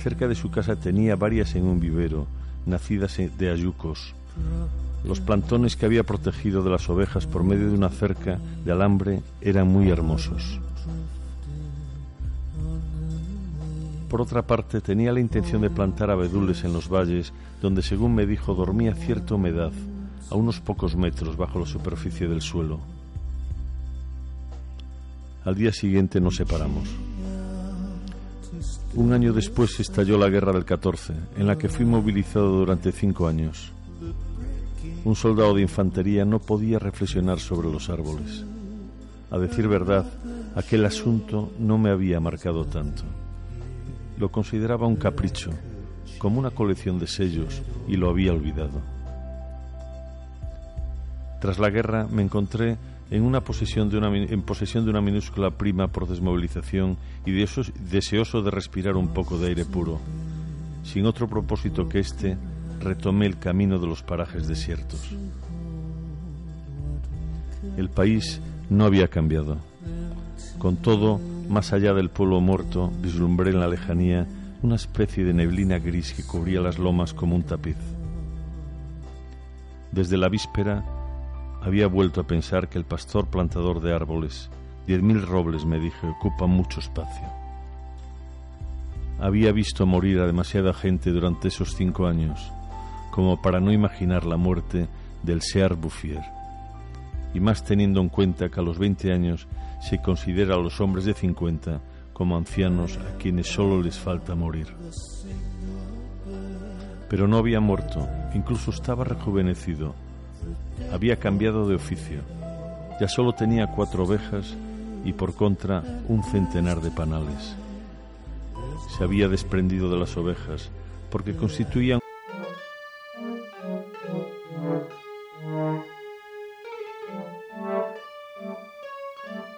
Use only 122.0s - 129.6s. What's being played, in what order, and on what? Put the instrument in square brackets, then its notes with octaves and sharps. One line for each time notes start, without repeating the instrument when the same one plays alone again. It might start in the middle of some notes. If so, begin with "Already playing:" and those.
Already playing: [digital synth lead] A4
[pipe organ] F3 G3 [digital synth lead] A#4
[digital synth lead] C#5
C#5
D5
[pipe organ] G#3 A#3
[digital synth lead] G4
[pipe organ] F#3 G#3 [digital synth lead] G#4
[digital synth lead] A4
[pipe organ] E3 F#3 [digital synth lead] G#4
[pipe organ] D3 E3
[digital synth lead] G#4
[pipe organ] D#3
[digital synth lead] A#4
A4
G#4
A4
G#4
[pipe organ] F3 G3 [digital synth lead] A4
[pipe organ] G3 A3
[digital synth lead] D5
[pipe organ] G3 A3
[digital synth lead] C#5
C#5
[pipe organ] G3 A3 [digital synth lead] D5